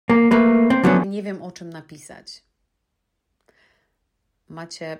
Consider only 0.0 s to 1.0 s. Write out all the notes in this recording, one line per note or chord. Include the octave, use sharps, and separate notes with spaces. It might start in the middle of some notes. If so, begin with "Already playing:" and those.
A#3
A3 A#3 B4
C4
D3 F3 F#3 A3 B3 C#4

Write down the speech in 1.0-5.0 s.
nie wiem o czym napisać. Macie